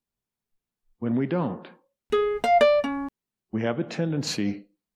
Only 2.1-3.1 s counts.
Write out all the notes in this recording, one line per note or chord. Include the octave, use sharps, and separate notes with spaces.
G#4
F5
D5
C#4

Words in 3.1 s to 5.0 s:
we have a tendency